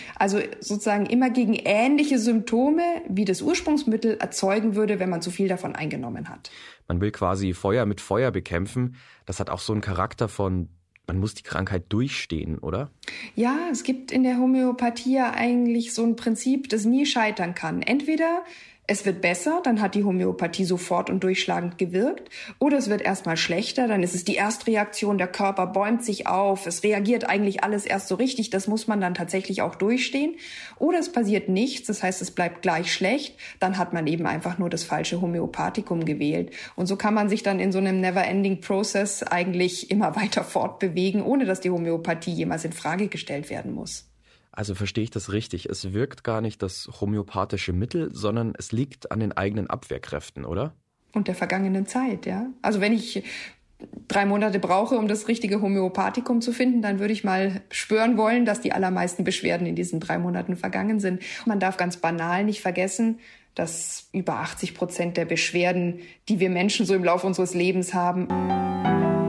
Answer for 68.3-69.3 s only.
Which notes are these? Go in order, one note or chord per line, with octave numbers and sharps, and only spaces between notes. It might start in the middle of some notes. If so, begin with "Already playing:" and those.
Already playing: F#2 F#3 C4 A5
G5
G2 E3 G3 B3 F#5
E5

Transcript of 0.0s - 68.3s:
Also sozusagen immer gegen ähnliche Symptome, wie das Ursprungsmittel erzeugen würde, wenn man zu viel davon eingenommen hat. Man will quasi Feuer mit Feuer bekämpfen. Das hat auch so einen Charakter von man muss die Krankheit durchstehen, oder? Ja, es gibt in der Homöopathie eigentlich so ein Prinzip, das nie scheitern kann. Entweder es wird besser, dann hat die Homöopathie sofort und durchschlagend gewirkt. Oder es wird erstmal schlechter, dann ist es die Erstreaktion, der Körper bäumt sich auf, es reagiert eigentlich alles erst so richtig, das muss man dann tatsächlich auch durchstehen. Oder es passiert nichts, das heißt, es bleibt gleich schlecht, dann hat man eben einfach nur das falsche Homöopathikum gewählt. Und so kann man sich dann in so einem never-ending Process eigentlich immer weiter fortbewegen, ohne dass die Homöopathie jemals in Frage gestellt werden muss. Also verstehe ich das richtig. Es wirkt gar nicht das homöopathische Mittel, sondern es liegt an den eigenen Abwehrkräften, oder? Und der vergangenen Zeit, ja. Also wenn ich drei Monate brauche, um das richtige Homöopathikum zu finden, dann würde ich mal spüren wollen, dass die allermeisten Beschwerden in diesen drei Monaten vergangen sind. Man darf ganz banal nicht vergessen, dass über 80 Prozent der Beschwerden, die wir Menschen so im Laufe unseres Lebens haben,